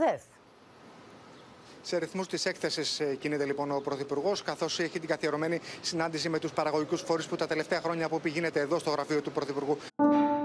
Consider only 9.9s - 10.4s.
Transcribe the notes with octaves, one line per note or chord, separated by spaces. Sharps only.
D4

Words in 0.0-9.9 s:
ΔΕΘ. Σε ρυθμούς της έκθεσης ε, κινείται λοιπόν ο Πρωθυπουργός, καθώς έχει την καθιερωμένη συνάντηση με τους παραγωγικούς φορείς που τα τελευταία χρόνια από όπου γίνεται εδώ στο γραφείο του Πρωθυπουργού